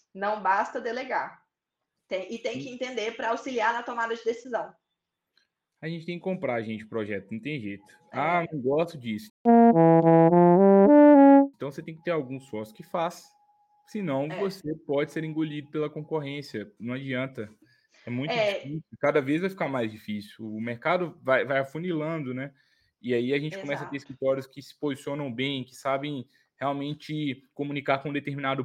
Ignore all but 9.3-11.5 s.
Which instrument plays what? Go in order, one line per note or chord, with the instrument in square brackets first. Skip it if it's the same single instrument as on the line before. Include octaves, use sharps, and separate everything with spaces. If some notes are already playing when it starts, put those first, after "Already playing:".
[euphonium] A#3
E3
E3
F3
G3
D4
C#4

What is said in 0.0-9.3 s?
Não basta delegar. Tem, e tem que entender para auxiliar na tomada de decisão. A gente tem que comprar, gente, projeto, não tem jeito. É. Ah, não gosto disso.